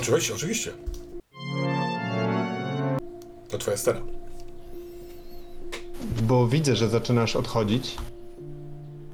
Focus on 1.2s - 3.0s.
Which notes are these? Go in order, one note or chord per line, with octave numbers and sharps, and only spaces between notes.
C#3 F3 A#3 C6
A5
A#2 F#3 A3 C#4 F5
F#5
C#3 A3 C4